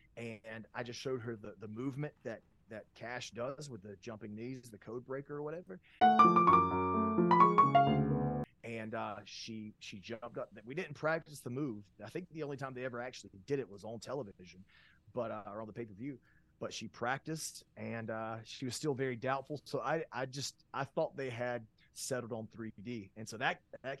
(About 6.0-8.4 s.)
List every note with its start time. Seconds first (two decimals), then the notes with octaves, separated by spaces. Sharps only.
6.01 A3 F#5
6.19 D6
6.24 F3
6.36 D6
6.47 F#2 C#6
6.53 D6
6.71 F#2
6.94 A3
7.18 F3
7.31 B5
7.40 G#3 C#6
7.58 C#6
7.63 C#3
7.75 F5
7.87 D2
8.10 B3